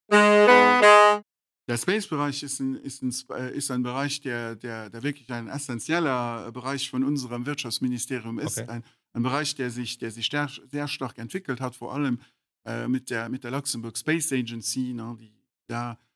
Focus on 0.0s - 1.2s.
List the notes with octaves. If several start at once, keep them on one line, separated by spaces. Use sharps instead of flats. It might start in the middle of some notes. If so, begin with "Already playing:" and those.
G#3
G#2 G#3 B3
G#3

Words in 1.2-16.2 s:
Der Space-Bereich ist ein, ist, ein, ist ein Bereich, der, der, der wirklich ein essentieller Bereich von unserem Wirtschaftsministerium ist. Okay. Ein, ein Bereich, der sich, der sich sehr, sehr stark entwickelt hat, vor allem äh, mit, der, mit der Luxembourg Space Agency, ne, die da